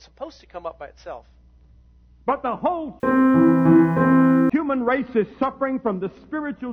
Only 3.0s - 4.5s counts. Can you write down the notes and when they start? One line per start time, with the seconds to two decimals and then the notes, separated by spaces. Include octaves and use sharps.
3.03 C4
3.34 E3
3.65 E3
3.96 C4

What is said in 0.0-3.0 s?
supposed to come up by itself. But the whole